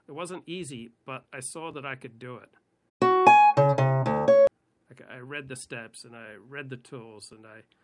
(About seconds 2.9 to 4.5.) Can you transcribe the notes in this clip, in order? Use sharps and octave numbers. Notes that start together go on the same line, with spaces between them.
F#4
G#5
C#3
C3
D2
C#5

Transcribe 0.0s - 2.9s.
It wasn't easy, but I saw that I could do it.